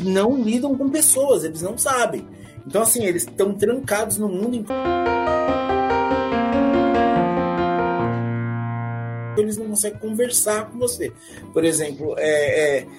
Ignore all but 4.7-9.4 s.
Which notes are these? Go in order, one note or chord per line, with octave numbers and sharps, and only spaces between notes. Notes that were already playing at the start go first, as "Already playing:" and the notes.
Already playing: C4
F4
A#4
D#5
C4
G4
A#4
C4
A#3
C#4
F4
A#3
F3
C4
F4
A#4
A#2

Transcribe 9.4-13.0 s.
eles não conseguem conversar com você. Por exemplo, é, é,